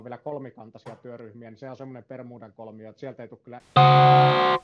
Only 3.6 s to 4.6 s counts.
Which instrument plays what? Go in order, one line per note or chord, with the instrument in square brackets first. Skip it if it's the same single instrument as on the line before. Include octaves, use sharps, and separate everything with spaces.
[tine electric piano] C#3 [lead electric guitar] F#4 C5 [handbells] F#5 D#6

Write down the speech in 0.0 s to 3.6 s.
vielä kolmikantaisia työryhmiä, niin se on semmoinen permuudan kolmio, että sieltä ei tule kyllä